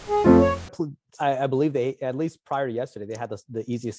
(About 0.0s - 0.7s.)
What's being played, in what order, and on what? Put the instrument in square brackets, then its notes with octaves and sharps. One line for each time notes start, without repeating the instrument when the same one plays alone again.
[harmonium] G#4
[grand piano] F2 F3 A3 F4
[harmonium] C#5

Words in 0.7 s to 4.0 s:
Pl- I, I believe they at least prior to yesterday they had the, the easiest